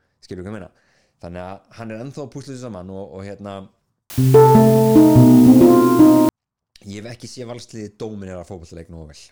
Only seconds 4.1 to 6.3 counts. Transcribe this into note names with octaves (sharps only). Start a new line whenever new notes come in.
C3
A4
A3
D#4
B2
C4
F4
D#4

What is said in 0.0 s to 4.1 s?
skilur ekki að minna þannig að hann er ennþá púslið saman og, og hérna